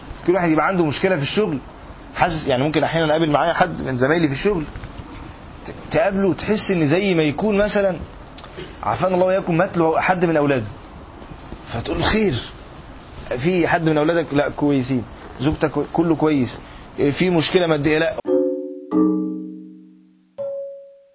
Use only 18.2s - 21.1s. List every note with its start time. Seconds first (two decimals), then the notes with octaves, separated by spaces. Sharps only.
18.25 C#4 D4 F#4 C5
18.91 F#3 C4 D#4 G#4 A4 D6
20.38 C#5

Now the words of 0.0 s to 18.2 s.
كل واحد يبقى عنده مشكلة في الشغل. حاسس يعني ممكن أحيانا أقابل معايا حد من زمايلي في الشغل. تقابله تحس إن زي ما يكون مثلا عافانا الله وياكم مات له حد من أولاده. فتقول خير. في حد من أولادك؟ لا كويسين. زوجتك كله كويس. في مشكلة مادية لا.